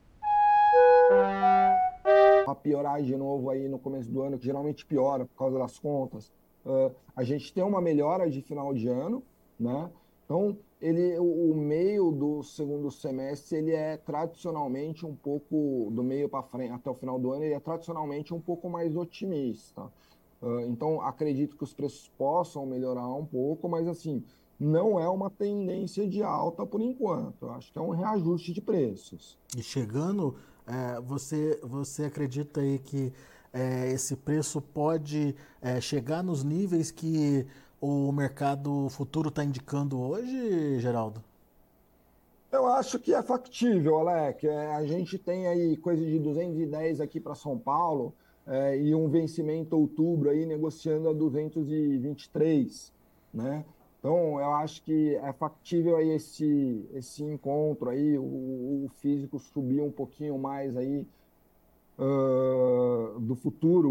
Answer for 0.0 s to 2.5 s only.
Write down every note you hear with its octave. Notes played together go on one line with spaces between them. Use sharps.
G#5
B4
G3
F#5
G4 D#5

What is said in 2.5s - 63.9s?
piorar de novo aí no começo do ano, que geralmente piora por causa das contas, uh, a gente tem uma melhora de final de ano, né? Então, ele, o, meio do segundo semestre, ele é tradicionalmente um pouco, do meio para frente, até o final do ano, ele é tradicionalmente um pouco mais otimista. Uh, então, acredito que os preços possam melhorar um pouco, mas assim, não é uma tendência de alta por enquanto. Eu acho que é um reajuste de preços. E chegando, é, você, você acredita aí que é, esse preço pode é, chegar nos níveis que o mercado futuro está indicando hoje, Geraldo? Eu acho que é factível, Alec. É, a gente tem aí coisa de 210 aqui para São Paulo é, e um vencimento outubro aí negociando a 223, né? Então, eu acho que é factível aí esse, esse encontro aí, o, o físico subir um pouquinho mais aí uh, do futuro.